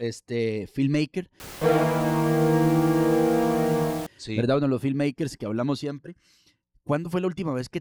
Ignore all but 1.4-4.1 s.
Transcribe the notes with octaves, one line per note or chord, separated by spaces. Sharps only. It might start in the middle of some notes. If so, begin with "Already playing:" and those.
D#3 E3 A#3